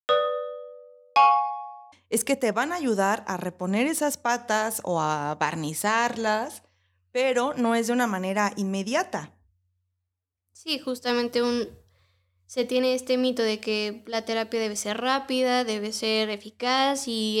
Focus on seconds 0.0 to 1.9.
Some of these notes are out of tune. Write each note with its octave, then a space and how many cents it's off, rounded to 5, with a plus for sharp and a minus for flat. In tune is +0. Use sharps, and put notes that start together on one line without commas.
B4 +0 D5 +0 D#6 +0
F5 +30 G#5 +0 C#6 +0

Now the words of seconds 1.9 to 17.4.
es que te van a ayudar a reponer esas patas o a barnizarlas, pero no es de una manera inmediata. Sí, justamente un se tiene este mito de que la terapia debe ser rápida, debe ser eficaz y